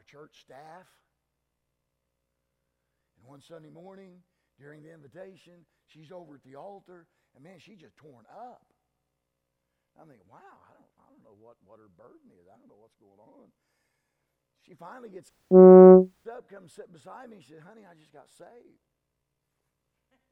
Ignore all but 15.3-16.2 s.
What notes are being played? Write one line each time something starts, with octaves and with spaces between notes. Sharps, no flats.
F#3